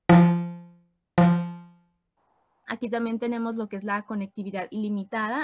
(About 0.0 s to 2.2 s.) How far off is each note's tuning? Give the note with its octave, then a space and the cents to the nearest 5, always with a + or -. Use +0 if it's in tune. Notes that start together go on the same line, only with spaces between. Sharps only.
F3 -15
F3 -10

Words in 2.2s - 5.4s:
Aquí también tenemos lo que es la conectividad ilimitada.